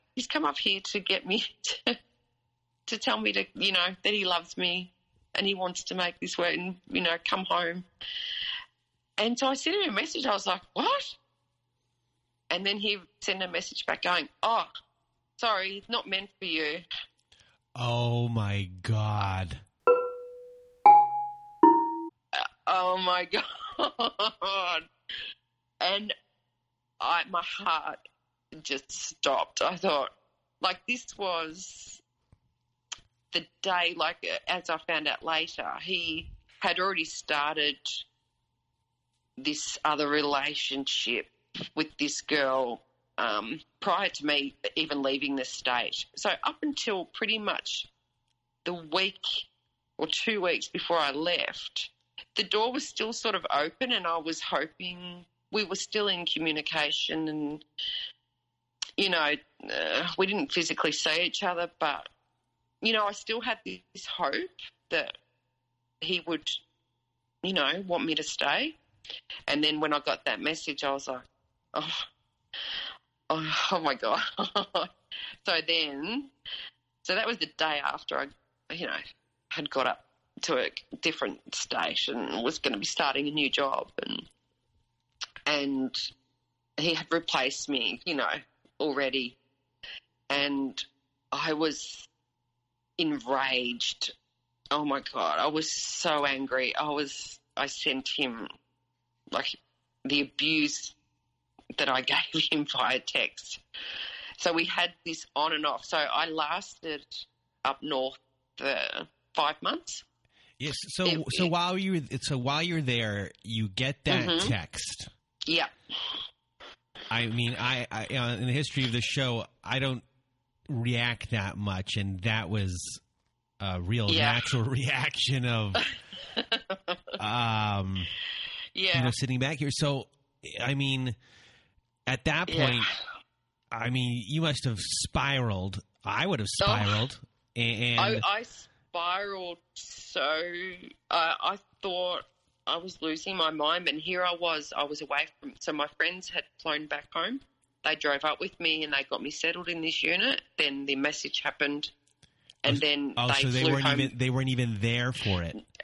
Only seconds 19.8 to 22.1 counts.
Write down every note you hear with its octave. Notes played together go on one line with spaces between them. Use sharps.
B4
G#5
E4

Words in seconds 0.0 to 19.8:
He's come up here to get me to, to tell me to, you know, that he loves me and he wants to make this work and, you know, come home. And so I sent him a message. I was like, What? And then he sent a message back going, Oh, sorry, it's not meant for you. Oh my god.